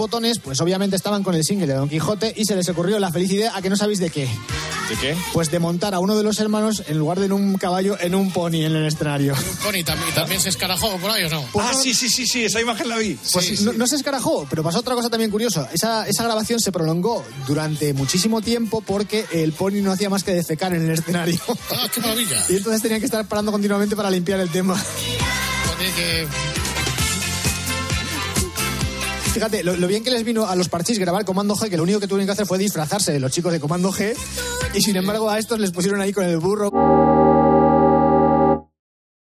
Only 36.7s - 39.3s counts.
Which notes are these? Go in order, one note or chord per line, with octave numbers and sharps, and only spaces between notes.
D#2 A#3 C#4 G4